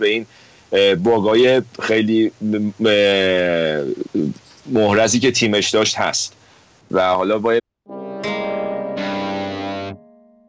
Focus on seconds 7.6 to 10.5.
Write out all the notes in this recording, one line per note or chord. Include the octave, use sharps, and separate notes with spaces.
C2 C#3 G3
G#3 A#3
G2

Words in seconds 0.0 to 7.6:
به این باگای خیلی محرزی که تیمش داشت هست. و حالا با یه